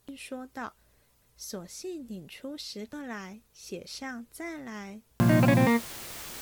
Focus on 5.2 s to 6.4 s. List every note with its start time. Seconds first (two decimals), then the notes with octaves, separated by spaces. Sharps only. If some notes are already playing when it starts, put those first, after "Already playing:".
Already playing: C2 A#2 F3
5.29 D#4
5.43 C4
5.48 C#4
5.57 C4
5.67 A#3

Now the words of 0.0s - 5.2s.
说道：“索性拧出十个来，写上再来。”